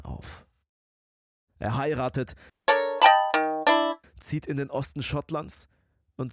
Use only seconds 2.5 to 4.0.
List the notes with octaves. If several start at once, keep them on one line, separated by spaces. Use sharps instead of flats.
D4 A4 A#4 C#5
D#5 G5 A5 B5
D#3
D4 E4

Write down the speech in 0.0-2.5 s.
auf. Er heiratet,